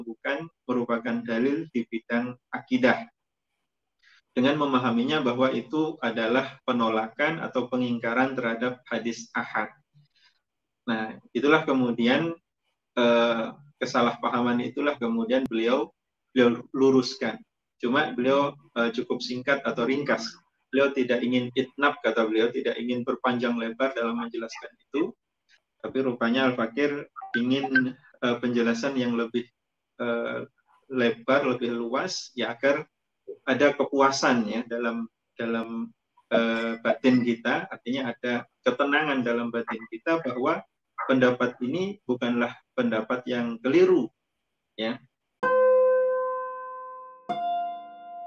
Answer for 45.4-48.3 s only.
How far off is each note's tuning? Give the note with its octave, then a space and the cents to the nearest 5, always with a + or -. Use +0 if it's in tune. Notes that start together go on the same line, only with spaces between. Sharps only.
C5 -35
F5 +0